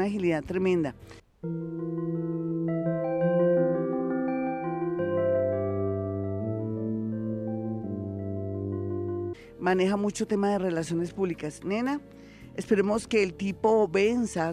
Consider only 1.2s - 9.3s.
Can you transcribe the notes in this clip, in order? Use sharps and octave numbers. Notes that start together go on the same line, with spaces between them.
E3 A#4
F4
F4
F4
A4
A4
A4
E5
E3 C5
G5
F3 C5
F4
E3 C4
G4
C4
C4
G5
G5
F4
F4
G2 C5
E5
E5
G4
E5
E5
D4
E5
A2 A4
E4
D5
A4
C5
F4
G5
F4
G2 E5
A4
E5
F4
F4
F4
F4
F4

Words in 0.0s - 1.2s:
agilidad tremenda.